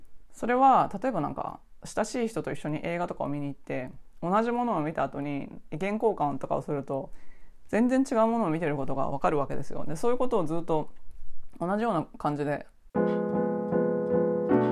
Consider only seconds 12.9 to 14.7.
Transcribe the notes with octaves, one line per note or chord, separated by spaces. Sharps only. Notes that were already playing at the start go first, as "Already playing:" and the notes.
F3 G#3 B3
F3 G#3 B3
F3 G#3 B3
F3 G#3 B3
B2 A3 D4 F#4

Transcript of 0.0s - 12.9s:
それは例えばなんか親しい人と一緒に映画とかを見に行って同じものを見た後に意見交換とかをすると全然違うものを見てることが分かるわけですよ。でそういうことをずっと同じような感じで